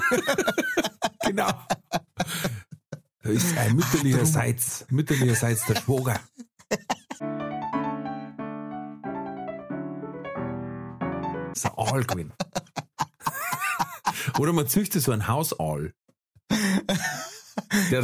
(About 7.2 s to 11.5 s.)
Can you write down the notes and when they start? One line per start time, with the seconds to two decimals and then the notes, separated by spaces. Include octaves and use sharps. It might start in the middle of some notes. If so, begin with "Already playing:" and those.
Already playing: D3 A3 E4
7.40 D5
7.51 F#5
7.62 A5
7.73 D3 A3 C#4 B5
7.84 A5
8.05 G5
8.38 D3 A3 D4
8.71 F#5
9.04 C#3 G3 C#4 E4 G5
9.15 A5
9.26 G5
9.37 F#5
9.48 E5
9.59 D5
9.70 D3 F#3 C#4 E4
10.02 A4
10.13 B4
10.25 C#5
10.35 E2 B2 G3
11.01 E2 C#3 F#3 C#5
11.12 D5
11.23 A5
11.34 B4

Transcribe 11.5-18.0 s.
ist ein Aal gewesen. Oder man züchtet so einen Hausaal. Der Den